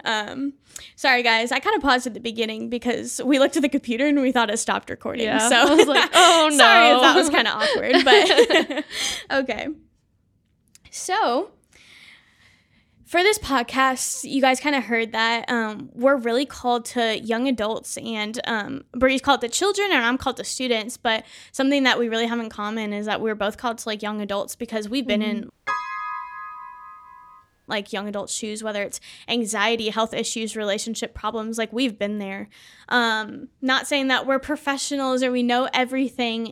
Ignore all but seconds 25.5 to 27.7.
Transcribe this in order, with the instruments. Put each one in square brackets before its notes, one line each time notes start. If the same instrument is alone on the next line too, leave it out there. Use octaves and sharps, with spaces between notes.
[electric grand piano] B5 C6 D#6 G#6 C7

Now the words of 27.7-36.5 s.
like young adult shoes, whether it's anxiety, health issues, relationship problems. Like we've been there. Um, not saying that we're professionals or we know everything